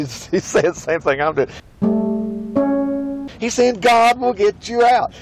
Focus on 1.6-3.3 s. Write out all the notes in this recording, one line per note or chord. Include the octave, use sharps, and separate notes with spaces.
G3 A3
C#4 C#5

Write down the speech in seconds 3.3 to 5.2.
He's saying God will get you out.